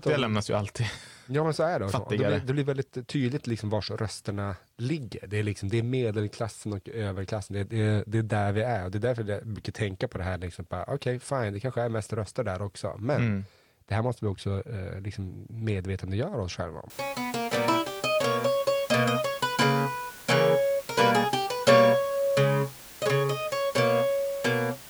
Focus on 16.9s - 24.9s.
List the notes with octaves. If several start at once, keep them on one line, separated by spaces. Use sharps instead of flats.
C#4
B3
A#3
A#2 G3 A#3 B3
E4
G4
D#5
B2 A#3 C#5
C#5
C#5
B2 A#3 D#5
D#5
C#5
B4
C#3 E3 A#3 B4
C#3 E3 A#3 C#5
A#4
B2 G3 A#3 B4
G#4
G4
B4
B2 G3 A#3 C#5
C#3 G#3
D#5
C#3 G#3 C#5
D#5
C#5
B2 A#3 C#5
B2 A#3